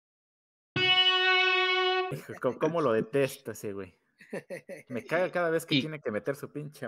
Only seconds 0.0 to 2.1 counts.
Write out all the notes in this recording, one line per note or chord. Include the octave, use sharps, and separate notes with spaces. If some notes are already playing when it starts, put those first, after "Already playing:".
F#4